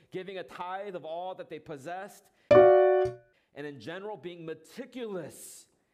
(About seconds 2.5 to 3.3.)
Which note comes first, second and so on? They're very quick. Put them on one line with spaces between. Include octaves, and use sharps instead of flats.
D5 F#4 F5